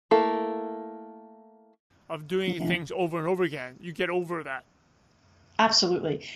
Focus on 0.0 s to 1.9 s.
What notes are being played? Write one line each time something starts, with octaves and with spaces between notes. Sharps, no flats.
A3 A#3 E4 A4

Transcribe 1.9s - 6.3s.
of doing yeah. things over and over again, you get over that. Absolutely.